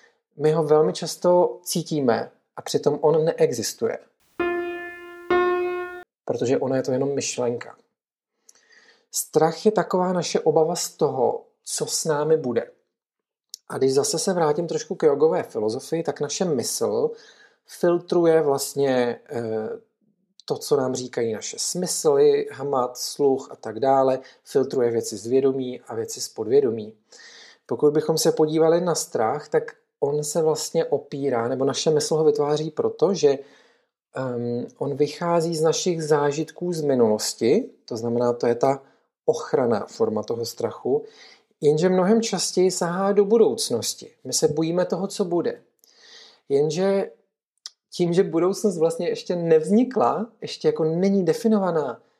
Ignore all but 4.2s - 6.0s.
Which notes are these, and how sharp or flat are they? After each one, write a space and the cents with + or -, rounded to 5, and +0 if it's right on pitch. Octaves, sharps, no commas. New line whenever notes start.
F4 -5
F4 +40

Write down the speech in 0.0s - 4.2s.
My ho velmi často cítíme a přitom on neexistuje,